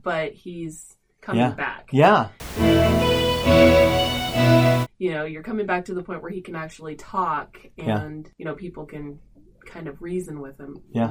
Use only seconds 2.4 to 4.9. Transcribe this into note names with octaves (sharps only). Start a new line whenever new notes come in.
E2 B2 A3 E4
B4
E2 B2 B3 E4 C#5
F#5
B2 B3 E4 E5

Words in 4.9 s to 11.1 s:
you know, you're coming back to the point where he can actually talk Yeah. and, you know, people can kind of reason with him Yeah.